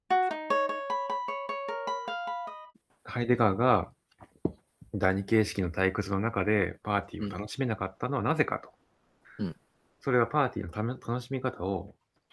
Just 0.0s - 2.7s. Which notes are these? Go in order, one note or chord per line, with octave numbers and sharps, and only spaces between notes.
F#4
D#4
C#5
C#5
B5
B5
C#5
C#5
A#4
B5
F5
B5
D#5